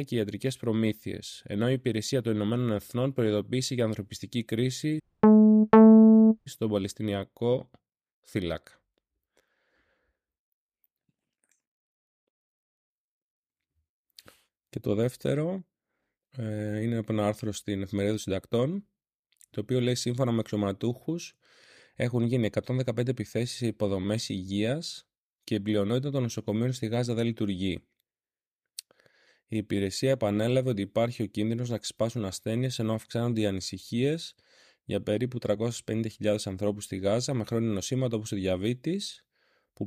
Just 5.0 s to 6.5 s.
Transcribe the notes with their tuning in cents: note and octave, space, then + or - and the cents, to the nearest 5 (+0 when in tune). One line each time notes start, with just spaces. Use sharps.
A3 -40
A3 +5